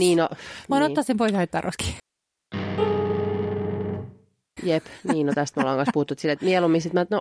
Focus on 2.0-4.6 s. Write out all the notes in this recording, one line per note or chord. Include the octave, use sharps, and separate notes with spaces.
B1 G2
G#4 A4